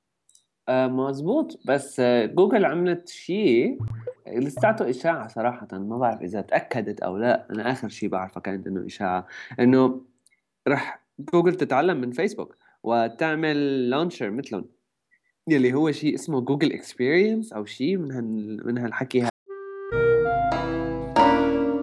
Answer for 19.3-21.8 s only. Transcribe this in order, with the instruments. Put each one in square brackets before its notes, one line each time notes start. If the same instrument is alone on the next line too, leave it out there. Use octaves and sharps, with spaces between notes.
[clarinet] G4
[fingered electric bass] B1 B2 D#3 [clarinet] A#4
[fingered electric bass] G#1 C3 [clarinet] F5
[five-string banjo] E3 [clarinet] E4
[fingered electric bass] D#1 [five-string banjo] A#3 B5 [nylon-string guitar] C#4 D4 [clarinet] E4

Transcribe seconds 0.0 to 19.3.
آه مزبوط بس آه جوجل عملت شيء لساته إشاعة صراحة ما بعرف إذا تأكدت أو لا. أنا آخر شيء بعرفه كانت إنه إشاعة إنه رح جوجل تتعلم من فيسبوك وتعمل launcher مثلهم. يلي هو شيء اسمه Google Experience أو شيء من هال من هالحكي هذا.